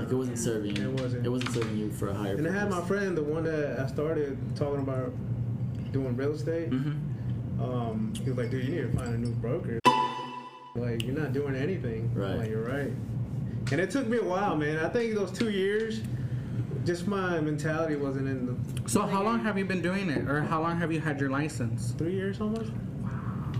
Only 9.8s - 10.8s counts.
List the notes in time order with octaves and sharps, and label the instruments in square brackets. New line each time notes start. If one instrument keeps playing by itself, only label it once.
[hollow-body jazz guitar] A5 B5